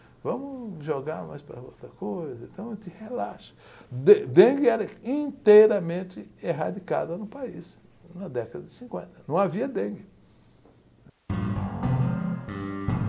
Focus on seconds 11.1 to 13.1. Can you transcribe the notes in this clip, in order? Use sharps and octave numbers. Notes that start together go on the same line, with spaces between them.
G2 A#2 C#3 F3
F#1
B2 D3 F3 B3
F3 G#3
G2
G#2 B2 D3 F3